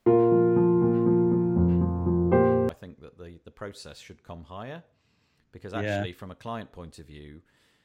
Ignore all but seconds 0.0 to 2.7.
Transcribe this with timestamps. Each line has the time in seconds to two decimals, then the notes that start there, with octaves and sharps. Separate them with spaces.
0.06 A#2 F4 A#4
0.31 F3
0.56 F3
0.81 A#2
1.06 F3
1.31 F3
1.56 F2
1.81 F3
2.06 F3
2.32 A#2 G4 C5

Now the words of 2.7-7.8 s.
I think that the the process should come higher because actually, yeah. from a client point of view,